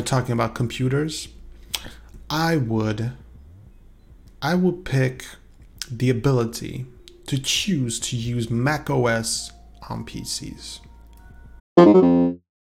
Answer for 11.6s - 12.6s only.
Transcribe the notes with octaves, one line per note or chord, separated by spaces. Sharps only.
F3
G#2
F#3
F2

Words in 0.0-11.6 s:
talking about computers, I would I would pick the ability to choose to use Mac OS on PCs.